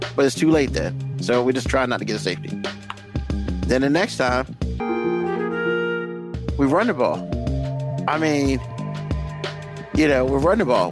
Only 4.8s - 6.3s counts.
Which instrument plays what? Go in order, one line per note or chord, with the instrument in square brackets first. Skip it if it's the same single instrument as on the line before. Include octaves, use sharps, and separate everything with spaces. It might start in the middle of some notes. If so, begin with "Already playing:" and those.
Already playing: [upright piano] A#3 G#4 [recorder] G5
[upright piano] F4
F3
G#4
[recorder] G4
[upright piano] A#3 [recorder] G#4
[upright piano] F4 [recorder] A#4
[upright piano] F3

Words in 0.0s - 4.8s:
but it's too late then. So we just try not to get a safety. Then the next time,